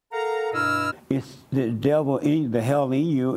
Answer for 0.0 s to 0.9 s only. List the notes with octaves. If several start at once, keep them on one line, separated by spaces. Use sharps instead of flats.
A4 A#4 F5 F#5 A#5
G2 B2 E4 D#5 E6 F6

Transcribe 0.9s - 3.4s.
it's the devil in the hell in you.